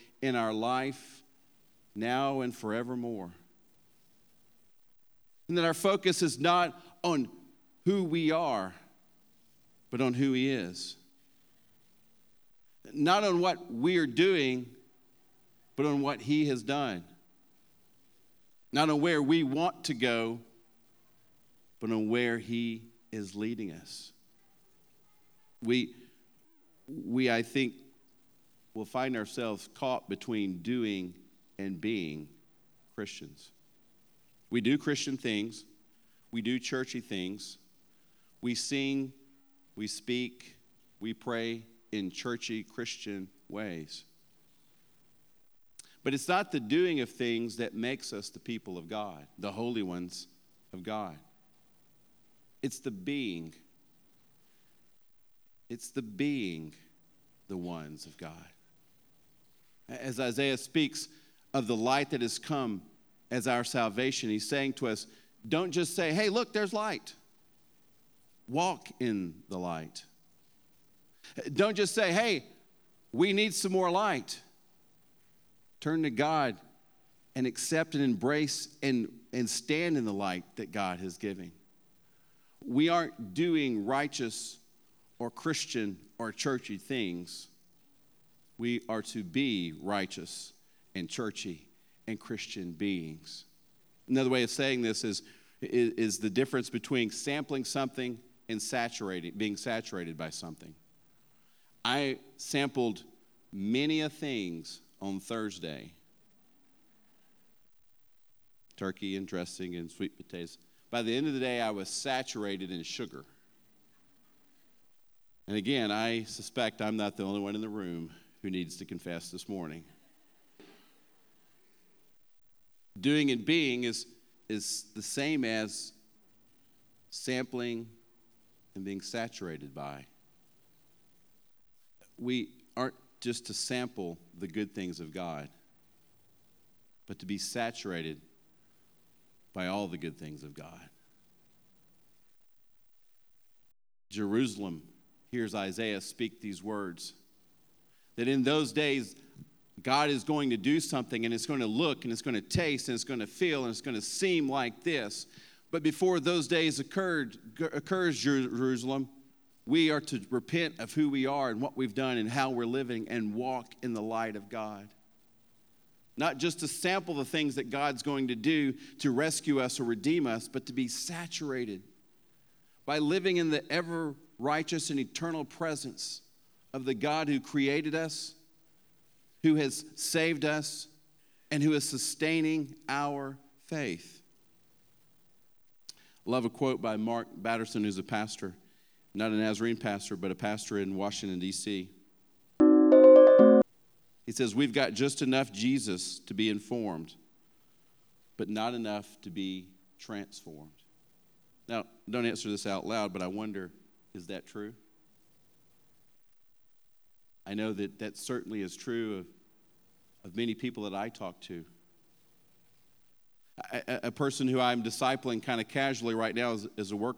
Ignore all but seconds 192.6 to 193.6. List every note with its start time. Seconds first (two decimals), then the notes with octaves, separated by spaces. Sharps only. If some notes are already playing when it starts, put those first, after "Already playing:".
Already playing: C4 D#4 F#4 D5
192.92 C5 D#5
193.04 C5
193.16 D5
193.27 C5 D#5
193.39 A3 C4 F#4 D5